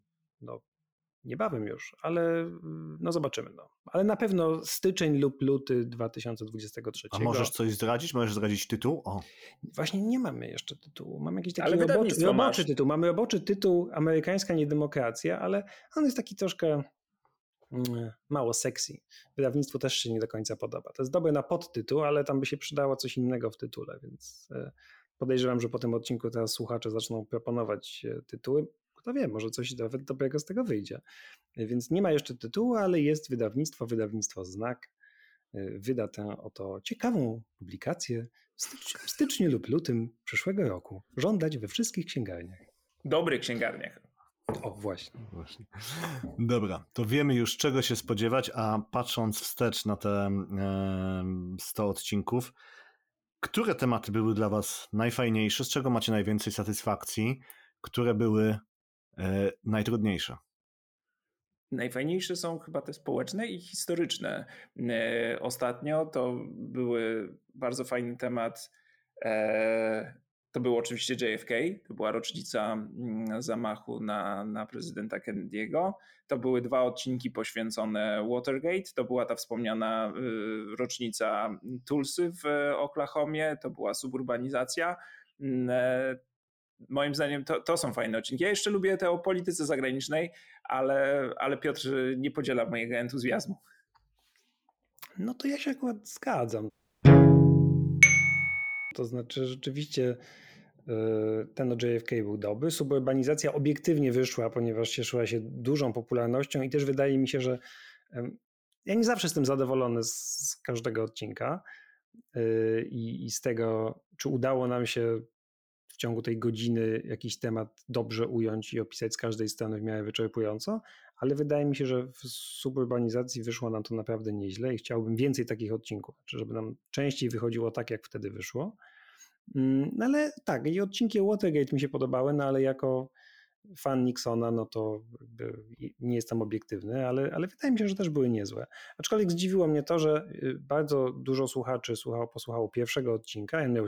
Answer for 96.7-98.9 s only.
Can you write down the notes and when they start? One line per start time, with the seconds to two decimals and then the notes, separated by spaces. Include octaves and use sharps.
97.05 F#2 C#3 E3
98.03 C#7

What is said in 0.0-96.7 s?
no, niebawem już, ale no zobaczymy. No. Ale na pewno styczeń lub luty 2023. A możesz coś zdradzić? Możesz zdradzić tytuł? O. Właśnie nie mamy jeszcze tytułu. Mamy jakiś taki roboczy, roboczy tytuł. Mamy roboczy tytuł Amerykańska Niedemokracja, ale on jest taki troszkę mm, mało sexy. Wydawnictwu też się nie do końca podoba. To jest dobre na podtytuł, ale tam by się przydało coś innego w tytule, więc e, podejrzewam, że po tym odcinku teraz słuchacze zaczną proponować e, tytuły kto wie, może coś nawet dobrego z tego wyjdzie. Więc nie ma jeszcze tytułu, ale jest wydawnictwo, wydawnictwo Znak. Wyda tę oto ciekawą publikację w styczniu, w styczniu lub lutym przyszłego roku. Żądać we wszystkich księgarniach. Dobrych księgarniach. O, właśnie. właśnie. Dobra, to wiemy już czego się spodziewać, a patrząc wstecz na te e, 100 odcinków, które tematy były dla Was najfajniejsze, z czego macie najwięcej satysfakcji, które były najtrudniejsze? Najfajniejsze są chyba te społeczne i historyczne. E, ostatnio to były bardzo fajny temat. E, to był oczywiście JFK, to była rocznica mm, zamachu na, na prezydenta Kennedy'ego. To były dwa odcinki poświęcone Watergate. To była ta wspomniana rocznica Tulsy w Oklahomie, to była suburbanizacja mm, moim zdaniem to, to są fajne odcinki. Ja jeszcze lubię te o polityce zagranicznej, ale, ale Piotr nie podziela mojego entuzjazmu. No to ja się akurat zgadzam.